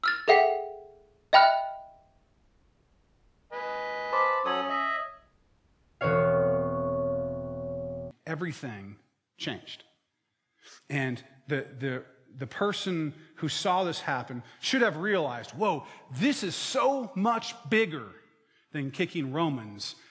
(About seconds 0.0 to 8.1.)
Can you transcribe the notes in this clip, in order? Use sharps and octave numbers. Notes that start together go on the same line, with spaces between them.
E6 F6 A6
G#4 A4 E5 F#5 G5 B6
D#5 E5 G5 B5 F6 F#6
B4 D#5 G#5
C5 A5 B5 C6 D6
F#3 C#4 A4 C#5 D#6 G#6 F#7
D#5 E5
E1 B3 C4 C#5 F5